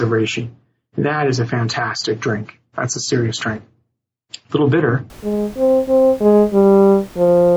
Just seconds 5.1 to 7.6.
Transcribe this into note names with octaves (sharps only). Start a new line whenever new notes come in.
G#3
C4
C4
G#3
G3
F3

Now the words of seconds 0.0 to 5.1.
of reishi. That is a fantastic drink. That's a serious drink. A little bitter